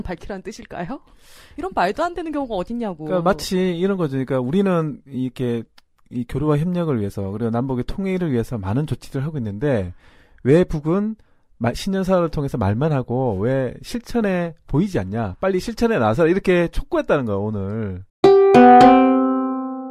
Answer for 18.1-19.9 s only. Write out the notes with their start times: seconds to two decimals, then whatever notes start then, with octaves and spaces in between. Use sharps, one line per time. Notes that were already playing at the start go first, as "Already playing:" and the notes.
18.24 G4
18.54 B3
18.81 C4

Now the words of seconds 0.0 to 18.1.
밝히라는 뜻일까요? 이런 말도 안 되는 경우가 어딨냐고. 그러니까 마치 이런 거죠. 그러니까 우리는 이렇게 이 교류와 협력을 위해서 그리고 남북의 통일을 위해서 많은 조치들을 하고 있는데 왜 북은 마- 신년사를 통해서 말만 하고 왜 실천에 보이지 않냐? 빨리 실천에 나서 이렇게 촉구했다는 거야 오늘.